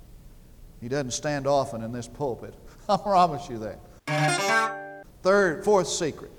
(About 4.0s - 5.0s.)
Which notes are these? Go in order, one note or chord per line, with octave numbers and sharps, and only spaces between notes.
D3
D3
F4
G3
A3